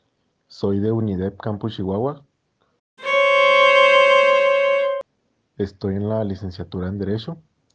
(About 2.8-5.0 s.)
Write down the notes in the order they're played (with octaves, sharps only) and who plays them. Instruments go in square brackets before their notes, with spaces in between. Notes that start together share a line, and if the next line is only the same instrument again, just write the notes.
[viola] C5 [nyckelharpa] C#5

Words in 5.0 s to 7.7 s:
estoy en la licenciatura en Derecho,